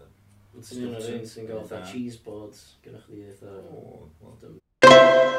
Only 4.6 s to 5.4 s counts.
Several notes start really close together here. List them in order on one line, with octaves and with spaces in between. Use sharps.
C5 C6 E5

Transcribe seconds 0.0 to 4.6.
Ti'n un o'r un sy'n gael fatha cheese boards, gyda chdi eitha... O, wel...